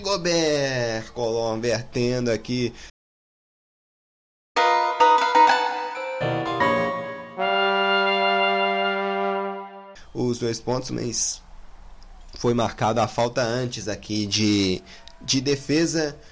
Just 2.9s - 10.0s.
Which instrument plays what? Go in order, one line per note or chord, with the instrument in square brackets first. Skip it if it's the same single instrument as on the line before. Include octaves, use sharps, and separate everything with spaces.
[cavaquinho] F4 A#4 B4 D#5
D#4 B4 A#5 D#6
B4 F5
D#4 B4 A#5
F#5 G#5 A5
[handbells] C5 E6 D7
[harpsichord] D#2 B2 [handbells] E4 A#4 D5
[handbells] G4 [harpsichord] G#4 F5 [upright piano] C6
[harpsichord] A#1 D#4 C5 [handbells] A#3 [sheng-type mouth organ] C#5 [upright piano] B5 A#6
[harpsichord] A#1 G4
[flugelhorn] G3 [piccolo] F5